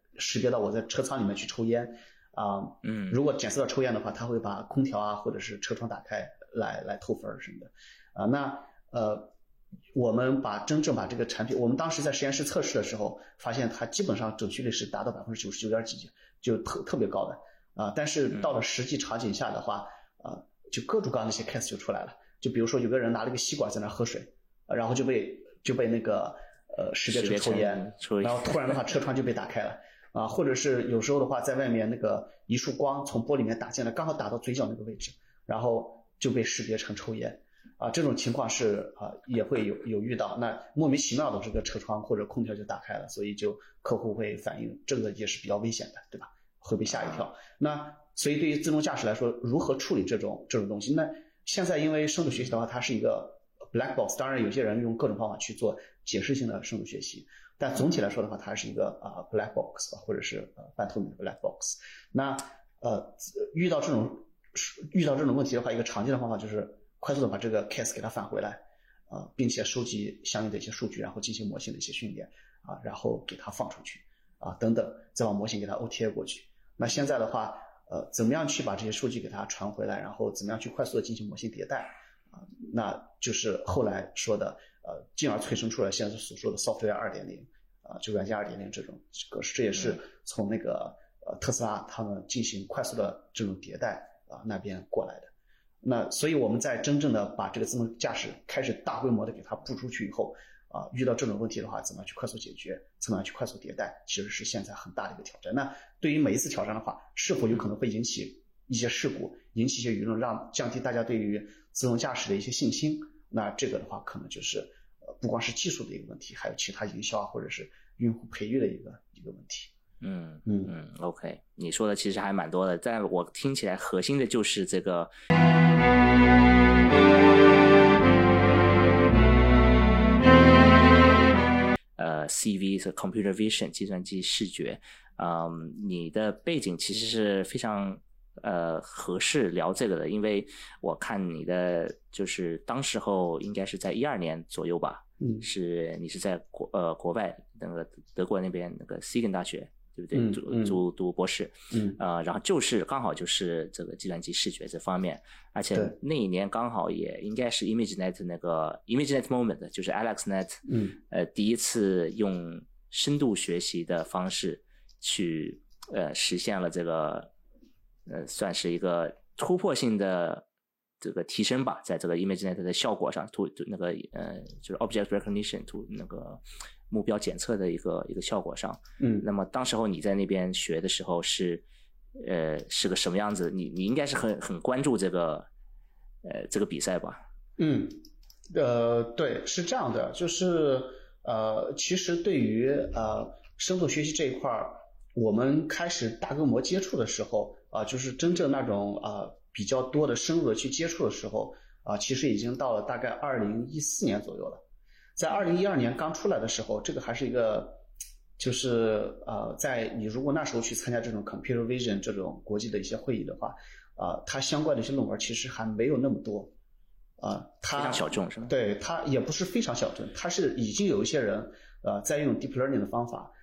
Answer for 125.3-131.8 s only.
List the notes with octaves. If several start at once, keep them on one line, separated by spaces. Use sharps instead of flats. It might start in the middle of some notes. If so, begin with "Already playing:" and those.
Already playing: G2 E3 B3 F4
B1 B2 B3
F2 D3 G3 D4 G4
G1 G2 D3 F3 C4
B1 B2 A3
E2 B2 A3 C4
B2 G3 B3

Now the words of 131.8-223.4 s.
呃，CV 是 Computer Vision 计算机视觉。嗯，你的背景其实是非常呃合适聊这个的，因为我看你的就是当时候应该是在一二年左右吧，嗯是你是在国呃国外那个 德国那边那个 Siegen 大学，对不对？嗯读嗯。读读博士，嗯。呃，然后就是刚好就是这个计算机视觉这方面，而且那一年刚好也应该是 ImageNet 那个 ImageNet Moment，就是 AlexNet，嗯。呃，第一次用深度学习的方式去呃实现了这个呃算是一个突破性的 这个提升吧，在这个 ImageNet 的效果上，，to 那个呃就是 Object Recognition，to 那个 目标检测的一个一个效果上。嗯那么当时候你在那边学的时候是呃是个什么样子？你你应该是很很关注这个呃这个比赛吧？嗯，呃，对，是这样的，就是呃，其实对于呃深度学习这一块儿，我们开始大规模接触的时候啊、就是真正那种啊、比较多的深入的去接触的时候啊、其实已经到了大概二零一四年左右了。在二零一二年刚出来的时候，这个还是一个，就是呃，在你如果那时候去参加这种 computer vision 这种国际的一些会议的话，啊、它相关的一些论文其实还没有那么多，啊、它非常小众是吗？对，它也不是非常小众，它是已经有一些人 呃在用 deep learning 的方法